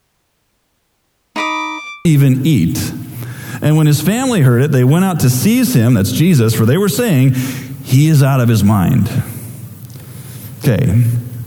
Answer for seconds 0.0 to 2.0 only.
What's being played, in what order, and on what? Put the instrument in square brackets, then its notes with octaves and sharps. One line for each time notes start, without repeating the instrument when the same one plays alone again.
[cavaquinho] D#4 B5 D#6 [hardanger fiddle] D6